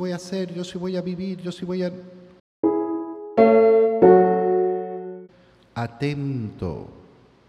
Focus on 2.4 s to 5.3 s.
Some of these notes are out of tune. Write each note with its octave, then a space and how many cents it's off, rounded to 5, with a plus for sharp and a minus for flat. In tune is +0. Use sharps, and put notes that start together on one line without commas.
E4 +0 G#4 +0
A3 +25 C#5 +0 F5 -45
F#3 -5 F#4 -15 A4 +10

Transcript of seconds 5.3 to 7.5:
Atento,